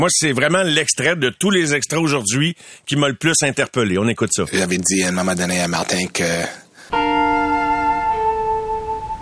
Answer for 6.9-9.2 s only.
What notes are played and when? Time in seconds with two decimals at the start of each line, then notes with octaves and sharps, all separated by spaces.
6.93 D4 A#4 F5 A5
8.12 A4